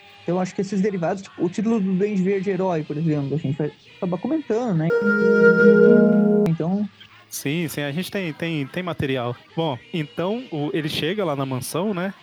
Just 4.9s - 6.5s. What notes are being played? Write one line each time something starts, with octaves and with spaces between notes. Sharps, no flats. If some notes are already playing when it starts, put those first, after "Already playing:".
Already playing: A#4
G#3
F#3
F3
G#3
A#3
G#3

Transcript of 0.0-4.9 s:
Então, acho que esses derivados, tipo, o título do Duende Verde Herói, por exemplo, a gente vai acabar comentando, né?